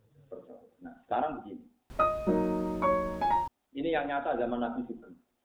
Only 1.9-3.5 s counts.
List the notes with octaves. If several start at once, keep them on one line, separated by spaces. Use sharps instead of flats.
D#5 D#6
F#3 A#3 D#4
C#5 C#6
G#5
A#5